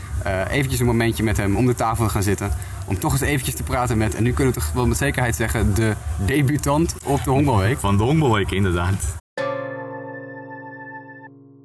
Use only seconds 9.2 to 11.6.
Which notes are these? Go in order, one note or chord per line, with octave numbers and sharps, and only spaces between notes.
A#2 C#3 C5 C#5 A5 D6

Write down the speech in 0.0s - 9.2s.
uh, eventjes een momentje met hem om de tafel te gaan zitten. Om toch eens eventjes te praten met, en nu kunnen we toch wel met zekerheid zeggen, de debutant op de honkbalweek. Van de honkbalweek, inderdaad.